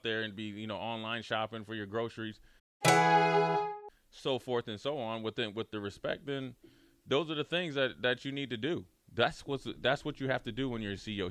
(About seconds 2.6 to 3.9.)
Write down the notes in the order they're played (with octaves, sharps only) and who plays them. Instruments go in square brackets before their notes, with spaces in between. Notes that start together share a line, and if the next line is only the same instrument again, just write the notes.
[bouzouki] E3 F#5 [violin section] G#4